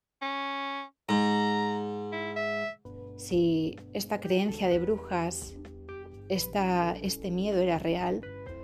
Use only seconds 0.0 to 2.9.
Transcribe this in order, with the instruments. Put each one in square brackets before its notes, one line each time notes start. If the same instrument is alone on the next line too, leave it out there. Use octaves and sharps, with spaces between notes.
[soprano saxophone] C#4
[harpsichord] G#2 [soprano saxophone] A#5
[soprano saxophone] E4
E5